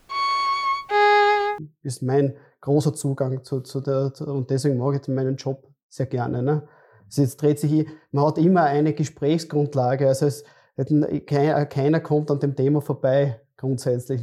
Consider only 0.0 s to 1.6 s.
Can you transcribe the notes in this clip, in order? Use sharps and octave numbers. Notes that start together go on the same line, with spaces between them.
C#6
G#4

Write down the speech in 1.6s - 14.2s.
ist mein großer Zugang zu, zu der, und deswegen mag ich meinen Job sehr gerne. Ne? Also jetzt dreht sich, man hat immer eine Gesprächsgrundlage, also es, keiner kommt an dem Thema vorbei grundsätzlich.